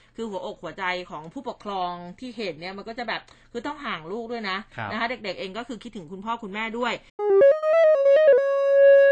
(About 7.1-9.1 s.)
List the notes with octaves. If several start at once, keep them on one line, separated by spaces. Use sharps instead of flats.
G#4
G4
C#5
D#5
D#5
E5
D#5
C#5
C#5
D#5
C#5
B4
C#5